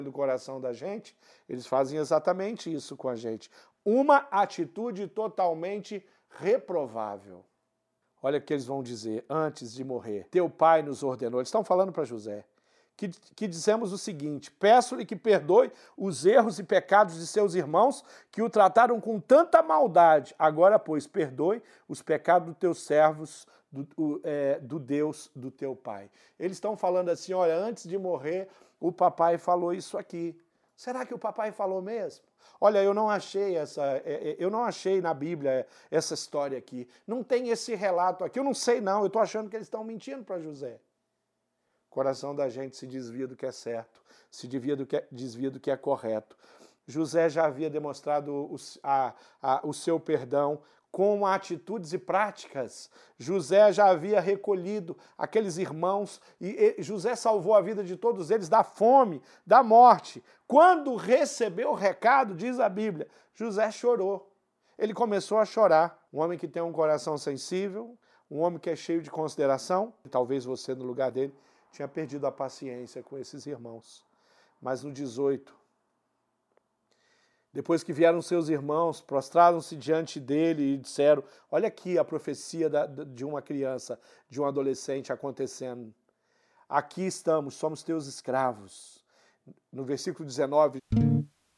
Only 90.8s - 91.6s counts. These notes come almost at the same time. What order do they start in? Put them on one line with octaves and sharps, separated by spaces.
A2 A#3 D3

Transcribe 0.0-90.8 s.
do coração da gente, eles fazem exatamente isso com a gente. Uma atitude totalmente reprovável. Olha o que eles vão dizer antes de morrer. Teu pai nos ordenou. Eles estão falando para José que, que dizemos o seguinte: Peço-lhe que perdoe os erros e pecados de seus irmãos que o trataram com tanta maldade. Agora, pois, perdoe os pecados dos teus servos, do, o, é, do Deus do teu pai. Eles estão falando assim: olha, antes de morrer, o papai falou isso aqui. Será que o papai falou mesmo? Olha, eu não achei essa, é, é, eu não achei na Bíblia essa história aqui. Não tem esse relato aqui. Eu não sei não. Eu estou achando que eles estão mentindo para José coração da gente se desvia do que é certo, se desvia do que é, desvia do que é correto. José já havia demonstrado o, a, a, o seu perdão com atitudes e práticas. José já havia recolhido aqueles irmãos e, e José salvou a vida de todos eles da fome, da morte. Quando recebeu o recado, diz a Bíblia, José chorou. Ele começou a chorar. Um homem que tem um coração sensível, um homem que é cheio de consideração, talvez você no lugar dele tinha perdido a paciência com esses irmãos. Mas no 18, depois que vieram seus irmãos, prostraram-se diante dele e disseram: Olha aqui a profecia de uma criança, de um adolescente acontecendo. Aqui estamos, somos teus escravos. No versículo 19,